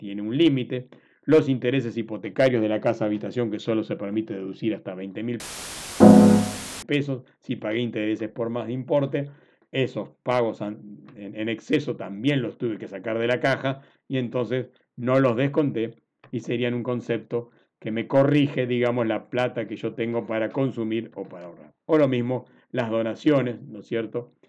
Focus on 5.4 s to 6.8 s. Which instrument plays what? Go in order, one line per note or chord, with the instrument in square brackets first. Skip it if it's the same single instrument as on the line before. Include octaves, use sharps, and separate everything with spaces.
[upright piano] G#1 G#2 F3 G#3 B3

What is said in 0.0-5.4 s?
tiene un límite, los intereses hipotecarios de la casa habitación, que solo se permite deducir hasta 20 mil